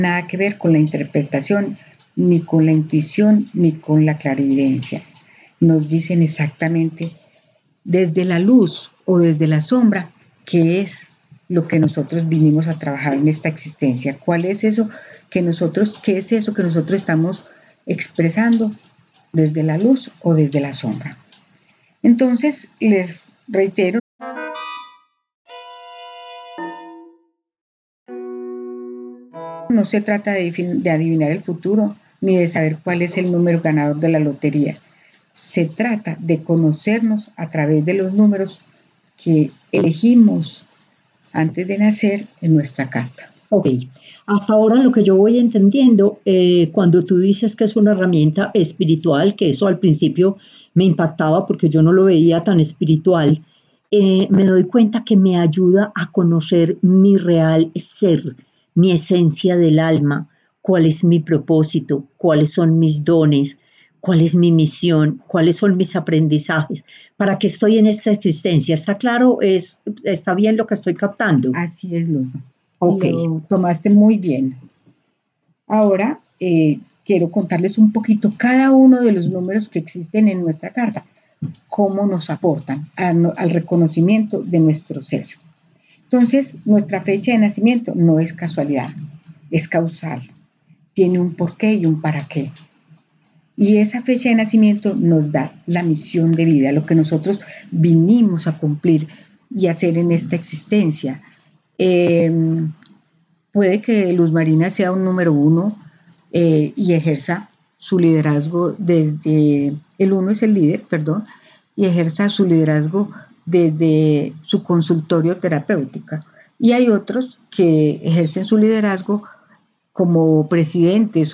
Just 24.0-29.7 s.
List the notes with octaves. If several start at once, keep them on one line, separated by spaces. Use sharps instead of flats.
A#3 C4
D#4 B4
B5 D6 D#6
B4 F5
E4
B3 F#4
D3 E3 E4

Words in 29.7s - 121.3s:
no se trata de, adivinar el futuro ni de saber cuál es el número ganador de la lotería. Se trata de conocernos a través de los números que elegimos antes de nacer en nuestra carta. Ok, hasta ahora lo que yo voy entendiendo, eh, cuando tú dices que es una herramienta espiritual, que eso al principio me impactaba porque yo no lo veía tan espiritual, eh, me doy cuenta que me ayuda a conocer mi real ser, mi esencia del alma, cuál es mi propósito, cuáles son mis dones, cuál es mi misión, cuáles son mis aprendizajes, para qué estoy en esta existencia. ¿Está claro? ¿Es, ¿Está bien lo que estoy captando? Así es, Luz. Ok. Lo tomaste muy bien. Ahora eh, quiero contarles un poquito cada uno de los números que existen en nuestra carta, cómo nos aportan al reconocimiento de nuestro ser. Entonces, nuestra fecha de nacimiento no es casualidad, es causal. Tiene un porqué y un para qué. Y esa fecha de nacimiento nos da la misión de vida, lo que nosotros vinimos a cumplir y hacer en esta existencia. Em, puede que Luz Marina sea un número uno eh, y ejerza su liderazgo desde, el uno es el líder, perdón, y ejerza su liderazgo desde su consultorio terapéutica. Y hay otros que ejercen su liderazgo como presidentes